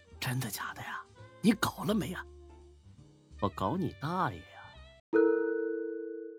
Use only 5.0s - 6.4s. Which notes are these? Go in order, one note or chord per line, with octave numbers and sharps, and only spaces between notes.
E4 A4 A#4 F#6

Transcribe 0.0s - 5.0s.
真的假的呀？你搞了没呀？我搞你大爷呀！